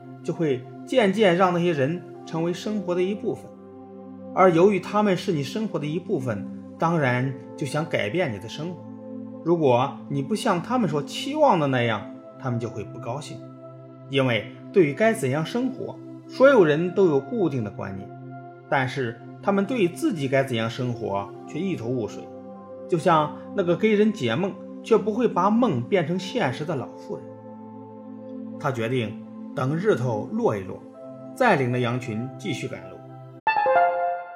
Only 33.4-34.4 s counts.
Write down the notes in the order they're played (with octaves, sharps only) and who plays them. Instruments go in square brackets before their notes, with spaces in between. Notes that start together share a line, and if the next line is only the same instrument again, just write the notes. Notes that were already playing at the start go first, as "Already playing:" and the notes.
[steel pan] A5
G#5
C5
F5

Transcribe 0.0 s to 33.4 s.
就会渐渐让那些人成为生活的一部分。而由于他们是你生活的一部分，当然就想改变你的生活。如果你不像他们所期望的那样，他们就会不高兴。因为对于该怎样生活，所有人都有固定的观念，但是。他们对自己该怎样生活却一头雾水，就像那个给人解梦却不会把梦变成现实的老妇人。他决定等日头落一落，再领着羊群继续赶路。